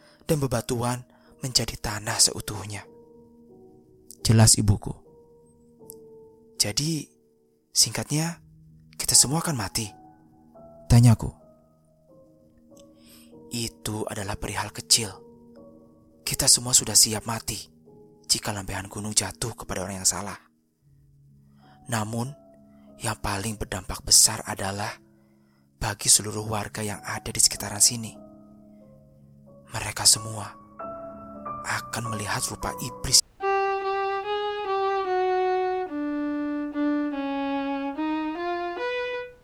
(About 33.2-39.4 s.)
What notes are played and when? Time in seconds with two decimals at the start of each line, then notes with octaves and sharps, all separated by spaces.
33.42 G4
33.84 G4
34.25 G#4
34.66 G4
35.07 F#4
35.89 D4
36.73 D4
37.14 C#4
37.96 D#4
38.38 F4
38.79 B4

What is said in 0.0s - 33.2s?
dan bebatuan menjadi tanah seutuhnya. Jelas ibuku. Jadi, singkatnya, kita semua akan mati. Tanyaku. Itu adalah perihal kecil. Kita semua sudah siap mati jika lambehan gunung jatuh kepada orang yang salah. Namun, yang paling berdampak besar adalah bagi seluruh warga yang ada di sekitaran sini. Mereka semua akan melihat rupa iblis